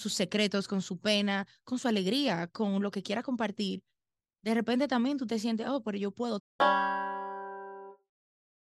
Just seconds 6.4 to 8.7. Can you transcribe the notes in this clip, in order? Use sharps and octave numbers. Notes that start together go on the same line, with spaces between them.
G3 C#4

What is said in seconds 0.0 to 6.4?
sus secretos, con su pena, con su alegría, con lo que quiera compartir de repente también tú te sientes, oh, pero yo puedo